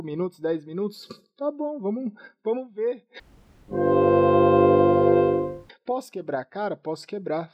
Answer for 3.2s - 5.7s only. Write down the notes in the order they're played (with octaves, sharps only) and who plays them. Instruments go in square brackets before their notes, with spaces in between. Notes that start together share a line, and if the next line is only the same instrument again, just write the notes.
[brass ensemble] G1 G2 F4 C5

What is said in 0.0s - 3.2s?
minutos, 10 minutos, tá bom, vamos, vamos ver.